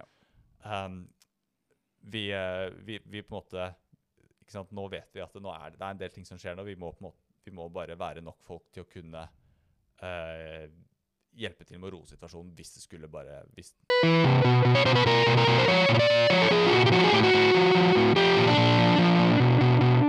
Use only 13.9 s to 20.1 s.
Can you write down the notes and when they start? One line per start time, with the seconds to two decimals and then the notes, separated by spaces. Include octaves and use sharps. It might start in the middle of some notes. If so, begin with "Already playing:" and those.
Already playing: B4
14.03 E3
14.24 C3
14.44 B2
14.65 B2
14.75 C#5
14.85 B2 C5
14.95 B4
15.06 B2 A#4
15.26 B2
15.37 A#4
15.47 B2
15.58 C5
15.68 F3 C#5
15.89 A#2
15.95 C#5
15.99 D5
16.10 A#2
16.30 F3 C#5
16.42 A4
16.51 F3 G#4
16.66 F4
16.71 A#2 F#4
16.86 G4
16.92 F3 F#4
17.04 G#4
17.13 A2 G4
17.23 F#4
17.34 A2
17.54 F3
17.75 F3
17.95 A2
18.16 F3 G4
18.37 A#2
18.47 D4
18.57 A#2
18.78 F3
18.98 F3
19.19 A#2
19.40 B2
19.61 B2
19.81 B2